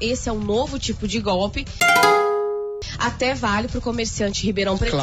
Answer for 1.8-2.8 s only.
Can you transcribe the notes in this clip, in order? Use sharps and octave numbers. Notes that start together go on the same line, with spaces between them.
F5
G5
B4
G#4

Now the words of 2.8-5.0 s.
até vale para o comerciante Ribeirão Pretano.